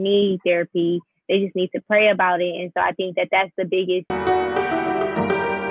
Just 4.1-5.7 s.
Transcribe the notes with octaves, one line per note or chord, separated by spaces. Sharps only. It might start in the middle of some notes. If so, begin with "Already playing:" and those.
Already playing: E2 D3 G3 A#3 F#4
F#4
G4
E4
F#4
G4
G1 F#2 D3 G3 A#3 A#4
G4
A#4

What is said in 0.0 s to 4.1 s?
need therapy, they just need to pray about it, and so I think that that's the biggest